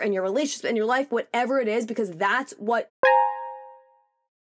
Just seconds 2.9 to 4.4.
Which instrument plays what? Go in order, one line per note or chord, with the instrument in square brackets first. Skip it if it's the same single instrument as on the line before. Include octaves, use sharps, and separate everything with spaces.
[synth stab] C5 G#5 A#5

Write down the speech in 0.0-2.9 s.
in your relationship, in your life, whatever it is, because that's what